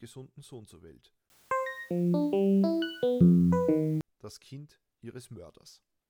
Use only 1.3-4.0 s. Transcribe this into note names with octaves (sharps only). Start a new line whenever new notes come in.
C5
A#6
F3
D4
G3
E4
F#6
B3
F2
B4
D#3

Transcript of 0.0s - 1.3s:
gesunden Sohn zur Welt,